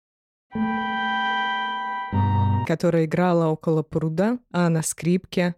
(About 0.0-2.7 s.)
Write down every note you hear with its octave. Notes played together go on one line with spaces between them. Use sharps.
A3 G5 B5
G2 B2 A#5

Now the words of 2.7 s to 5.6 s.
которая играла около пруда а на скрипке.